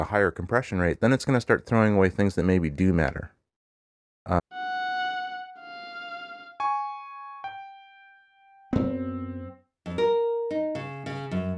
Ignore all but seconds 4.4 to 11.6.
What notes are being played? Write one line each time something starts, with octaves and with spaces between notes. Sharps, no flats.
F#5
F5
G#5 C#6
G5
F#2 B3 C4
F2
A#4
D#4
C#3
C#3
F#2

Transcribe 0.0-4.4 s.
higher compression rate, then it's going to start throwing away things that maybe do matter. Uh,